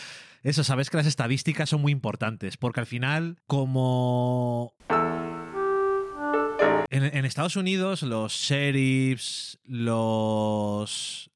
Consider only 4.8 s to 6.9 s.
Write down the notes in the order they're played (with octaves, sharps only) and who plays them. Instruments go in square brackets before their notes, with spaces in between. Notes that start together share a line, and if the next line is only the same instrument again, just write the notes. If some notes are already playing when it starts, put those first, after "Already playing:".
[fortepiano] E2 A4 E6
[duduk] G4
D4
[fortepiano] A4
[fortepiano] A1 G#4 D5 [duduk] D#4